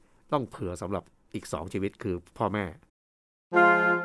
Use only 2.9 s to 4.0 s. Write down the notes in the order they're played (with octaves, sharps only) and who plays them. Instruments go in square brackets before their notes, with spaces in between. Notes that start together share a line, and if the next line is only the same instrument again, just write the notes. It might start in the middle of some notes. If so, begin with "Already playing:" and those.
[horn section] F3 G#3 F4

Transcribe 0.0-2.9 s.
ต้องเผื่อสำหรับอีกสองชีวิตคือพ่อแม่